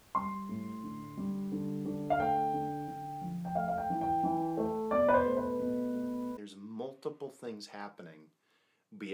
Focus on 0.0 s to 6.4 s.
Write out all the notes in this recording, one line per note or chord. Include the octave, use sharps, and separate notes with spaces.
G3 C6
A2
D3
G3
D3
D3
F5
A3 G5
D3
D3
F3
G5
A3 F5
F5
G5
E3
G5
E3
A3
B2 D5
B4
C5
A3
B4
B2
A3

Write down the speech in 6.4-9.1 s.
there's multiple things happening, be